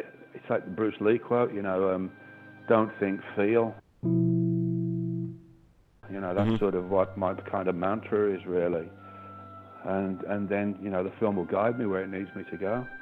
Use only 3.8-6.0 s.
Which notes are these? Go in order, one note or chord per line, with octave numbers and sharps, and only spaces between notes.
B2 F3 E4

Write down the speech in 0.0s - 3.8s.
it's like the Bruce Lee quote, you know. Um, don't think, feel.